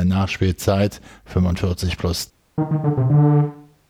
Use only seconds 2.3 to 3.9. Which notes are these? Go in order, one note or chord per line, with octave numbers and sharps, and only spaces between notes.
D#3
D#3
D3
C3
D3